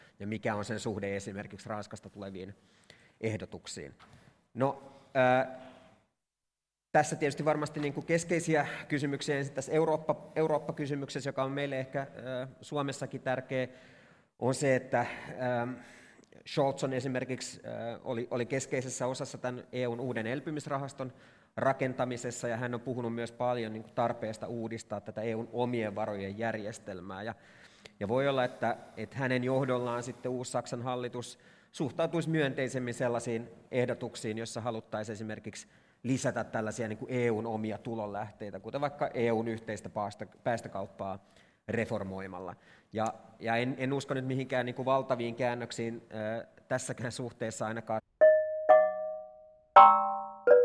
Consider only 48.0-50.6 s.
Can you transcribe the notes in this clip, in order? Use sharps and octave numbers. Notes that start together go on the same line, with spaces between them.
D#5
D#5 F#5 D6
D5 G5 A#5 C6 C#6 E6
B4 D5